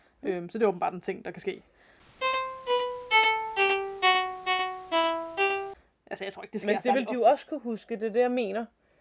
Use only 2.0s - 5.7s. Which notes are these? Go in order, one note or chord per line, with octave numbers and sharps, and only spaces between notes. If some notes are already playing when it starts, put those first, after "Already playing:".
C5
B4
A4
G4
F#4
F#4
E4
G4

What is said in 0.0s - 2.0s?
Øhm, så det er åbenbart en ting, der kan ske.